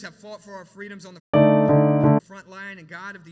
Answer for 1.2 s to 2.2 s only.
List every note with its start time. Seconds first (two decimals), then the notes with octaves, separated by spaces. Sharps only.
1.34 D3 A3 D#4 D5
1.68 D3 A3 D#4
2.04 D3 A3